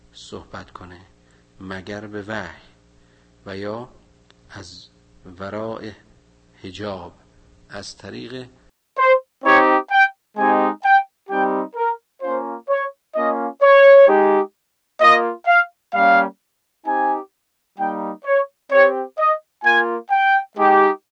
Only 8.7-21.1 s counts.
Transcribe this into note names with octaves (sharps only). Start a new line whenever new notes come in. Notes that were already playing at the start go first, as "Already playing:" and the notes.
C5
C4 D#4 G4 C#5
G5
G#3 C4 D#4 G4 G#5
G5
G3 C4 D#4 G4 G5
A#4
A#3 C#4 F4 C5
C#5
A#3 C#4 F4 D#5
C#5
G#3 D#4 G4
A#3 F4 D#5
F5
G3 A#3 C#4 F5
C4 D#4 G4 G#5
G3 A#3 D#4 G5
C#5
C4 G4 C#5
D#5
A#3 F4 G#5
G5
G#3 D#4 G4